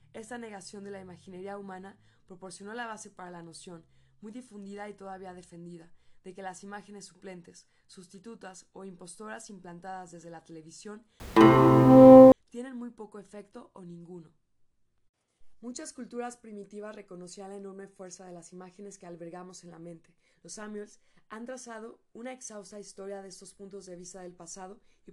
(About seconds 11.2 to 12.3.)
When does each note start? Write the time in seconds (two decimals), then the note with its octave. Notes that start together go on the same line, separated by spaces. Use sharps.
11.36 A2 C3
11.86 C4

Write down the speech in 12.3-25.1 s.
tienen muy poco efecto o ninguno. Muchas culturas primitivas reconocían la enorme fuerza de las imágenes que albergamos en la mente. Los Samuels han trazado una exhausta historia de estos puntos de vista del pasado y